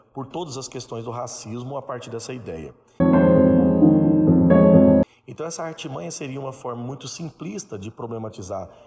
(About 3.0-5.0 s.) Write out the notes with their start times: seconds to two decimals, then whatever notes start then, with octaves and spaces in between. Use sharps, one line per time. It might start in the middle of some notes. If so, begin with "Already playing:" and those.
Already playing: F2 D#3 G#3 C#5
3.13 G#3 C5
3.36 F2
3.58 G#3
3.82 D#3
4.05 D#3
4.27 F2
4.50 G#3 C#5
4.73 F2